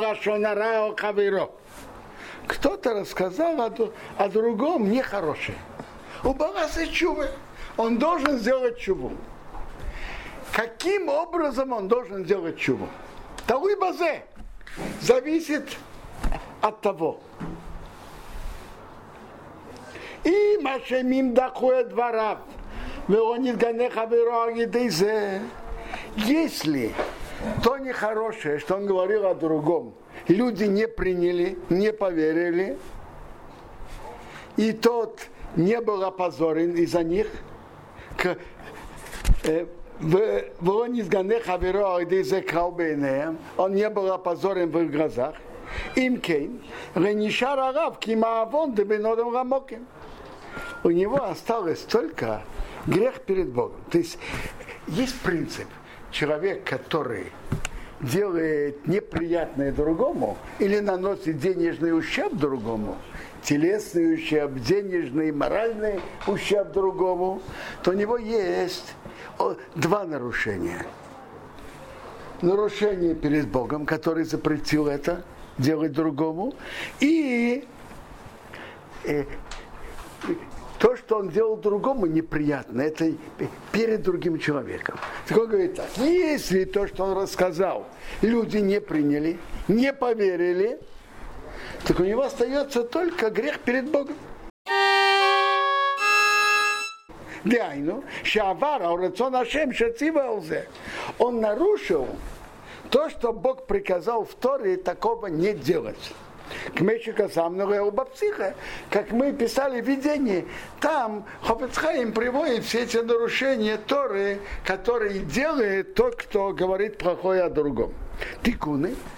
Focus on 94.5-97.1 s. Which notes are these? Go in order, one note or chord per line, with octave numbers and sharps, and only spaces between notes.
G4 A#5
C#5
G#4 E6